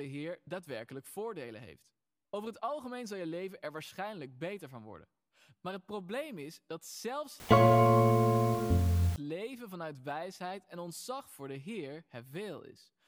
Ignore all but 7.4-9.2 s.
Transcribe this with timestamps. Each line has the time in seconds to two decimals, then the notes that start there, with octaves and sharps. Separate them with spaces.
7.51 A#2 A3 F4 C#5
8.70 F2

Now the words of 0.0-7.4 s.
Heer daadwerkelijk voordelen heeft. Over het algemeen zal je leven er waarschijnlijk beter van worden. Maar het probleem is dat zelfs